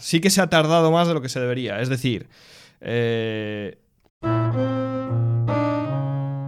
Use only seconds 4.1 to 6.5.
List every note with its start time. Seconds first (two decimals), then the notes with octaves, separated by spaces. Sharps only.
4.22 A#2 E4
4.54 C4
5.07 A#2
5.48 D4 D#4
5.89 C#3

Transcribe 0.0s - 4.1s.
Sí que se ha tardado más de lo que se debería. Es decir, eh,